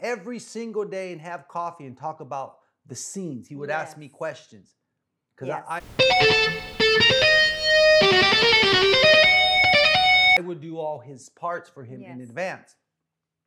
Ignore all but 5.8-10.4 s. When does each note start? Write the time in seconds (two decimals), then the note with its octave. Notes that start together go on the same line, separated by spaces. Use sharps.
6.00 C5
6.10 F#5
6.20 A4
6.30 A4
6.81 A4
7.01 A#4
7.11 C5
7.22 D#5
8.02 G4
8.12 F#4
8.23 G4
8.33 A4
8.43 A#4
8.53 A4
8.63 G4
8.74 F#4
8.83 G4
8.94 C5
9.04 D#5
9.14 D#5
9.24 F#5
9.65 F#5
9.74 D5
9.85 D#5
9.96 F#5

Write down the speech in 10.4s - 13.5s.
I would do all his parts for him in advance.